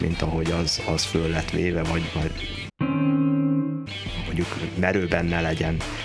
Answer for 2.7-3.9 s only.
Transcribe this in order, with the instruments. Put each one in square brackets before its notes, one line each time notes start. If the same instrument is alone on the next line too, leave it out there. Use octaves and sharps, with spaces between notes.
[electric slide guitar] D#3 C4 C#4